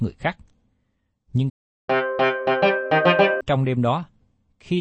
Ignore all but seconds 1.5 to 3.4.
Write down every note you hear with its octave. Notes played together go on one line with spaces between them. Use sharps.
C3
C3
C3
G3
D#3
F3
G3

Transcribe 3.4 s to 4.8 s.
trong đêm đó, khi